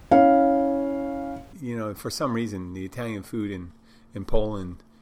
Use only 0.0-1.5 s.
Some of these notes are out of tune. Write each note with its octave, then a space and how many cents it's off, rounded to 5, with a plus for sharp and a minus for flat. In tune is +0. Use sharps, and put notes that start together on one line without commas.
C#4 +0 E4 -25 F5 +0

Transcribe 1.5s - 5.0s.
You know, for some reason, the Italian food in in Poland